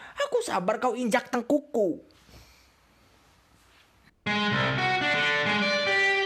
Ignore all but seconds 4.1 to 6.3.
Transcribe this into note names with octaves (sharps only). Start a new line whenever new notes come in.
G#3
C2
F#4
D4
D3
G#3
D5
G4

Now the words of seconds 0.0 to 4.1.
Aku sabar kau injak tengkuku.